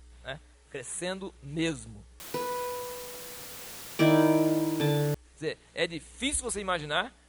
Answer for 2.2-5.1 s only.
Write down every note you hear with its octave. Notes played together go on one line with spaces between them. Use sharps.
B4
D#3 E4 D5
D3 A5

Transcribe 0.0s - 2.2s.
Né? Crescendo mesmo.